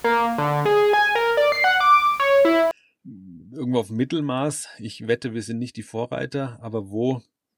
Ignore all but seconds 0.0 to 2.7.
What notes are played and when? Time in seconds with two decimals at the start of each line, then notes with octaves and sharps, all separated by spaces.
0.04 A#3
0.38 D3
0.65 G#4
0.93 G#5
1.15 A#4
1.37 D5
1.52 C7
1.64 F#5
1.80 D6
2.20 C#5
2.45 E4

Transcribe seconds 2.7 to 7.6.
irgendwo auf Mittelmaß? Ich wette, wir sind nicht die Vorreiter, aber wo